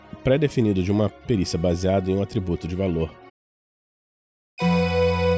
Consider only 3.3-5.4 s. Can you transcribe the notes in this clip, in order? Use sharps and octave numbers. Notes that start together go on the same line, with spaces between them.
F2 B4 F#5 D#7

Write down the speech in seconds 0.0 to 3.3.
pré-definido de uma perícia baseado em um atributo de valor